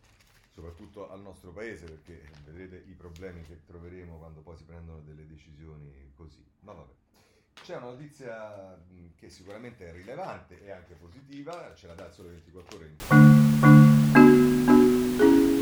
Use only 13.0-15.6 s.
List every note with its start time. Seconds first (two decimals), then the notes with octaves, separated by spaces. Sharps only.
13.11 D3 A3 D4
13.63 D3 A3 D4
14.15 B3 D4 F#4
14.68 B3 D4 F#4
15.19 C#4 E4 G#4